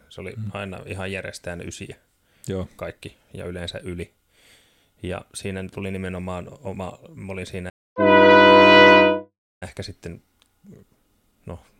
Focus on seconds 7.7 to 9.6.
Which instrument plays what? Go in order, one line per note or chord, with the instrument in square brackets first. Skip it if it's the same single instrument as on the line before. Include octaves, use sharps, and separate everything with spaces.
[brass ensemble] G2 D#4 F4 B4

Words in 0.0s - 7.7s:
Se oli mm. aina ihan järjestään ysiä. Joo. Kaikki ja yleensä yli. Ja siinä tuli nimenomaan oma, mä olin siinä